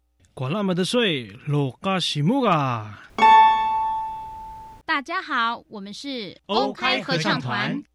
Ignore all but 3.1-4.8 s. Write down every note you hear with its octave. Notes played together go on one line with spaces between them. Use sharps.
A5 C#6